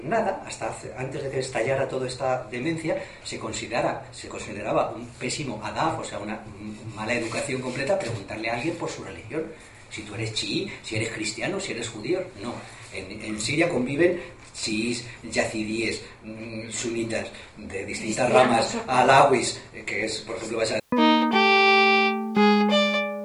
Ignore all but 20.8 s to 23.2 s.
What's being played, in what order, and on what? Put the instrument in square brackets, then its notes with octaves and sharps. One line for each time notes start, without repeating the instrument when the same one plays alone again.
[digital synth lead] B3
[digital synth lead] A#3 [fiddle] D#4
[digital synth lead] A3 [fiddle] G4
[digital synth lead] G#3 [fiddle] G#4
[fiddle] D5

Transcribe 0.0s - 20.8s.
nada, hasta antes de que estallara toda esta demencia, se, considera, se consideraba un pésimo adaf, o sea, una mala educación completa, preguntarle a alguien por su religión. Si tú eres chií, si eres cristiano, si eres judío. No. En, en Siria conviven chiís, yazidíes, mm, sunitas, de distintas ramas, alawis, eh, que es, por ejemplo,